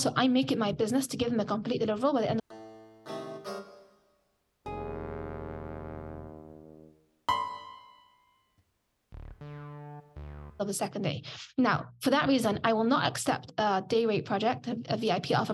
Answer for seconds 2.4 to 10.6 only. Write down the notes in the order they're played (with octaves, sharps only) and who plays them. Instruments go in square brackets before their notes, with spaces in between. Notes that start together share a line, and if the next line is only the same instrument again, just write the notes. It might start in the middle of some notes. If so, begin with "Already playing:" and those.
[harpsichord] A2
A2 C3 D#3 A3 C4
G3 G#3 A#4 C5 C#5 F5
[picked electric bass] F1 [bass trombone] D#2 [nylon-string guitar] G#4
[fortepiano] B5 C6
[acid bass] D1
D3
D2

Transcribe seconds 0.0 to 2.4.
So I make it my business to give them a complete deliverable by the end